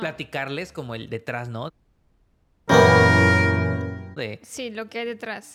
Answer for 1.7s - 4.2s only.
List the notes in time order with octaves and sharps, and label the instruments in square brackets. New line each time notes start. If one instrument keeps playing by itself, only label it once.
[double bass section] F#2 [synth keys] A#2 E3 C#4 [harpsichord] G3 A#3 B3 [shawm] A#4